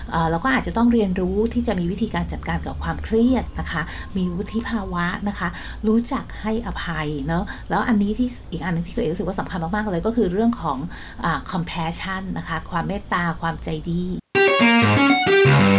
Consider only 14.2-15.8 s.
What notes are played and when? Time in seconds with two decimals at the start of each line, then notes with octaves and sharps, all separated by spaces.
14.36 G4
14.48 C#5
14.61 A#3
14.82 G#2
14.97 C#4
15.10 F#5
15.28 G4
15.45 C#2
15.59 G2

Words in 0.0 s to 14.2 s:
เราก็อาจจะต้องเรียนรู้ที่จะมีวิธีการจัดการกับความเครียดนะคะมีวุฒิภาวะนะคะรู้จักให้อภัยเนาะแล้วอันนี้ที่อีกอันนึงที่ตัวเองรู้สึกว่าสำคัญมากๆเลยก็คือเรื่องของ อ compassion นะคะความเมตตาความใจดี